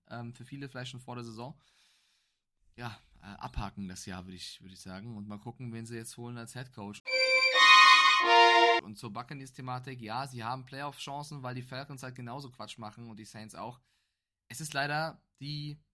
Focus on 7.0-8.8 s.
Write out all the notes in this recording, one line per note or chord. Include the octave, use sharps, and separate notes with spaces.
C5 D7
C6 C#6 D#6 F#6 A#6
F4 A#4 F5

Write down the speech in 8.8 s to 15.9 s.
Und zur Buccaneers-Thematik, ja, sie haben Playoff-Chancen, weil die Falcons halt genauso Quatsch machen und die Saints auch. Es ist leider die